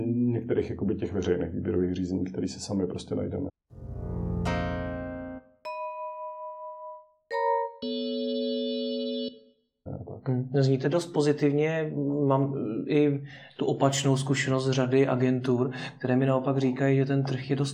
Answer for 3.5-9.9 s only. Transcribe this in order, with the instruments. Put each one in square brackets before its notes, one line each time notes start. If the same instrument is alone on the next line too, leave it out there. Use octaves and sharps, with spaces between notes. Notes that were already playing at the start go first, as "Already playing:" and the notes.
[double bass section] F1 A#1 F2
[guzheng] A#3 C4 D#4
[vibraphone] D#5 B5
A#4 C#5 A#5 B5
[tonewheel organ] B3 A4 C#5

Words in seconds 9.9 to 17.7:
A tak. Hmm. Zníte dost pozitivně, mám i tu opačnou zkušenost z řady agentur, které mi naopak říkají, že ten trh je dost